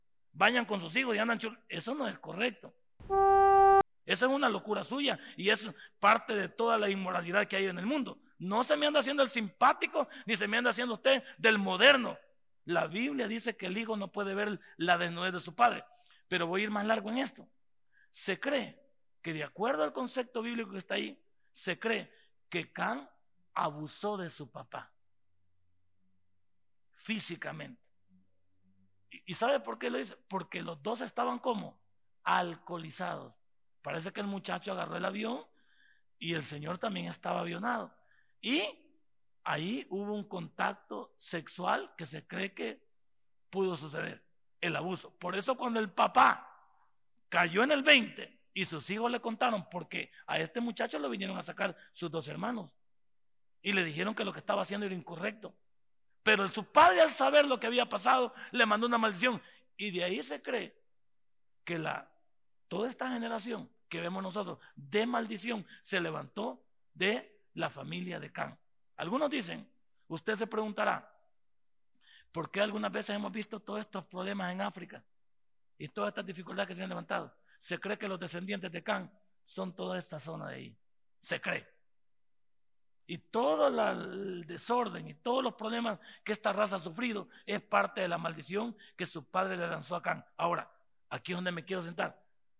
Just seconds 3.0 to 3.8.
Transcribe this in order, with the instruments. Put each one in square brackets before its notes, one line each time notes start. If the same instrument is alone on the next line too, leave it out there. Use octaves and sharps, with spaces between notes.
[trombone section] G4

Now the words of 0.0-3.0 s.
bañan con sus hijos y andan chulos. Eso no es correcto.